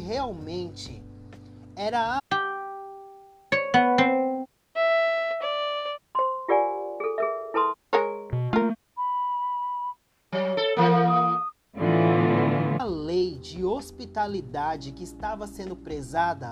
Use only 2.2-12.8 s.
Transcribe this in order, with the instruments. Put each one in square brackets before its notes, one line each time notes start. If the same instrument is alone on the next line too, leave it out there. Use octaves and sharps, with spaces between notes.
[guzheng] G4
C#5
B3
C4
[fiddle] E5
D5
[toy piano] C5 C6
F4 G4 A#4 D5 F#5 G#5
G#4 A4
G#4 A#4 E5
E4 A4 B4 A5 C6 D#6
[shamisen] G#3 A#4 C#5
[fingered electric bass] B2
[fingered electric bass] A3 A#3 [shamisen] F4 A#4
[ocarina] B5
[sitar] F#3 [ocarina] C#5
[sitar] A4
[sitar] E3 A#3 [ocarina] A#4
[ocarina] D#6
[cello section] A2 D3 E3 B3 F4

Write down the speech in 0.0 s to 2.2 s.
realmente era